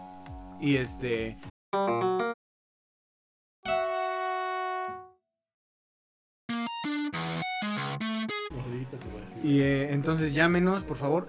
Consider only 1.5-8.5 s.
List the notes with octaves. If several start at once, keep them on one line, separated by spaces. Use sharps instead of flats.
G3
A#2
F#3
A#3
F#4 E5 F#5
A#3
A#5
D4
E2
F#5
G#3
C#2
A3
G#4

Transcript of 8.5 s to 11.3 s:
Ahorita te voy a decir. Y eh, entonces llámenos, por favor.